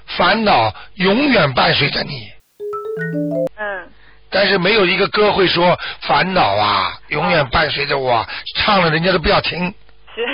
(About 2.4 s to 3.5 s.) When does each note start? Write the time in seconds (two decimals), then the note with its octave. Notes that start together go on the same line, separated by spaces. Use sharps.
2.60 G#4
2.73 E6
2.85 A4
2.97 E3 F#6 A#6
3.13 D4 D5
3.31 C5 E5